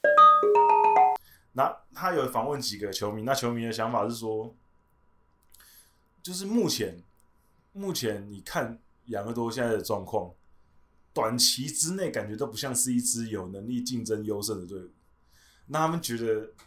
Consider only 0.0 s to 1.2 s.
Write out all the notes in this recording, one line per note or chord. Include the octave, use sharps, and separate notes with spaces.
D5
D#6
G#4
A#5
A5
A5
F#5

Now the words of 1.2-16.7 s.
那他有访问几个球迷，那球迷的想法是说，就是目前目前你看养乐多现在的状况，短期之内感觉都不像是一支有能力竞争优胜的队伍。那他们觉得，